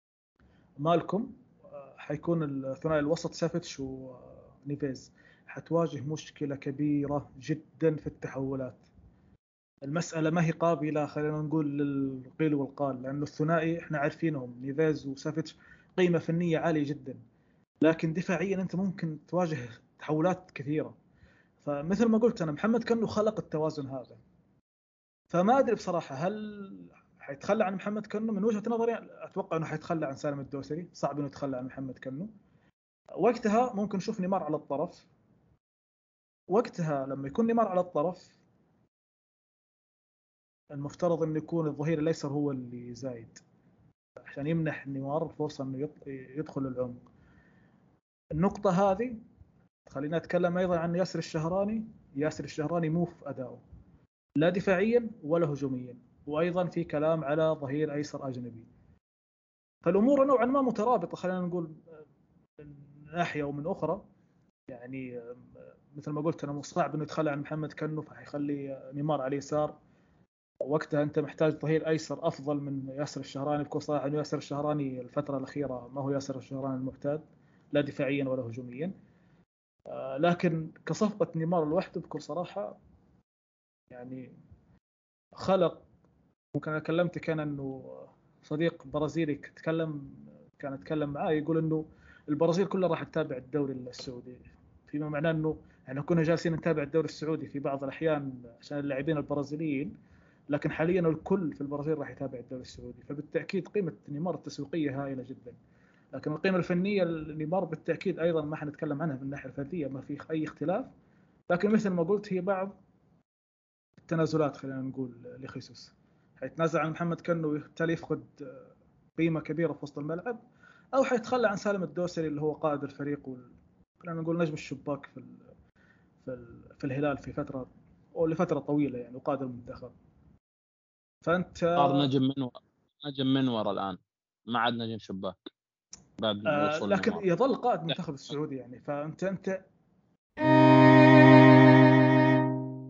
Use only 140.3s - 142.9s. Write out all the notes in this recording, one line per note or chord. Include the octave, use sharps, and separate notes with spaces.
C3 D#4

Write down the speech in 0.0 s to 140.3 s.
مالكم آه، حيكون الثنائي الوسط سافيتش ونيفيز. حتواجه مشكلة كبيرة جدا في التحولات. المسألة ما هي قابلة خلينا نقول للقيل والقال لأنه الثنائي إحنا عارفينهم نيفيز وسافيتش قيمة فنية عالية جدا. لكن دفاعيا أنت ممكن تواجه تحولات كثيرة. فمثل ما قلت أنا محمد كأنه خلق التوازن هذا. فما أدري بصراحة هل حيتخلى عن محمد كنو من وجهة نظري أتوقع إنه حيتخلى عن سالم الدوسري. صعب إنه يتخلى عن محمد كنو وقتها ممكن نشوف نيمار على الطرف. وقتها لما يكون نيمار على الطرف المفترض إنه يكون الظهير الأيسر هو اللي زايد. عشان يمنح نيمار الفرصه إنه يدخل العمق. النقطة هذه خلينا نتكلم أيضا عن ياسر الشهراني. ياسر الشهراني مو في أداؤه لا دفاعيا ولا هجوميا وأيضا في كلام على ظهير أيسر أجنبي. فالأمور نوعا ما مترابطة خلينا نقول من ناحية ومن أخرى. يعني مثل ما قلت أنا صعب إنه يتخلى عن محمد كنو فحيخلي نيمار على اليسار. وقتها أنت محتاج ظهير أيسر أفضل من ياسر الشهراني بكل صراحة انه ياسر الشهراني الفترة الأخيرة ما هو ياسر الشهراني المعتاد لا دفاعيا ولا هجوميا. لكن كصفقة نيمار لوحده بكل صراحة يعني خلق ممكن أنا كلمتك أنا إنه صديق برازيلي تكلم كان اتكلم معاه يقول إنه البرازيل كلها راح تتابع الدوري السعودي. فيما معناه إنه إحنا كنا جالسين نتابع الدوري السعودي في بعض الأحيان عشان اللاعبين البرازيليين لكن حاليا الكل في البرازيل راح يتابع الدوري السعودي. فبالتأكيد قيمة نيمار التسويقية هائلة جدا. لكن القيمة الفنية لنيمار بالتأكيد أيضا ما حنتكلم عنها من الناحية الفرديه ما في أي اختلاف. لكن مثل ما قلت هي بعض التنازلات خلينا نقول لخيسوس. حيتنازل عن محمد كنو وبالتالي يفقد قيمة كبيرة في وسط الملعب أو حيتخلى عن سالم الدوسري اللي هو قائد الفريق وال... خلينا نقول نجم الشباك في ال... في, ال... في الهلال في فترة أو لفترة طويلة يعني وقائد المنتخب. فأنت صار نجم من و... نجم منور الآن. ما عاد نجم شباك. بعد آه لكن المار. يظل قائد المنتخب السعودي يعني فانت أنت